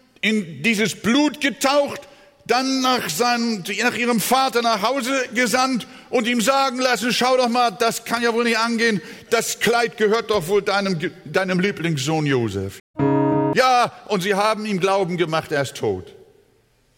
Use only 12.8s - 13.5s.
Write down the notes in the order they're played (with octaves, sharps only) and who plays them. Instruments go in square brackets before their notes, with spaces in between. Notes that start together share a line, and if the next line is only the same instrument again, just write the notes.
[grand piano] C#3 [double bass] D#4
[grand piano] C#3